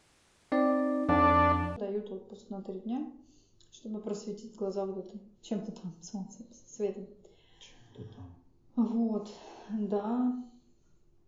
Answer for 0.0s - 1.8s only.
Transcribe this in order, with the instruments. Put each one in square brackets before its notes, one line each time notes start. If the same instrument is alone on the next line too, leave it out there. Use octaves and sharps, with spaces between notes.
[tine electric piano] C4 D#4 D5
[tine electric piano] F2 [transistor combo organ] D4